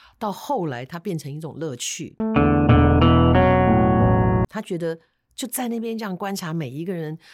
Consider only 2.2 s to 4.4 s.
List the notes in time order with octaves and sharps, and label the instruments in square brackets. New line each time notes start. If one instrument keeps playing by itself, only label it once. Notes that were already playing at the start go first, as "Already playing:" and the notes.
Already playing: [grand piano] A3
[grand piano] E2 [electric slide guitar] D3
[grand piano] E1 [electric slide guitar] D3
[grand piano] B2 [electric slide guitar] E3
[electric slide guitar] F#3 [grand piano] C#4
[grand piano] A2
A1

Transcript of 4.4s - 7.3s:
他觉得就在那边这样观察每一个人